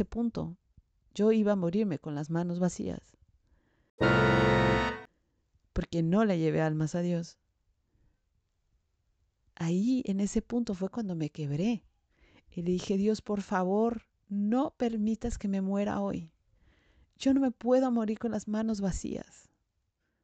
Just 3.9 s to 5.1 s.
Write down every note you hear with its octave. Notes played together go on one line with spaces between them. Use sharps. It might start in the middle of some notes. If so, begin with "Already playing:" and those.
C2 F2 A2 A3 B3 A#5 F6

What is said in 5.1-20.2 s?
porque no le llevé almas a Dios. Ahí, en ese punto, fue cuando me quebré y le dije, Dios, por favor, no permitas que me muera hoy. Yo no me puedo morir con las manos vacías.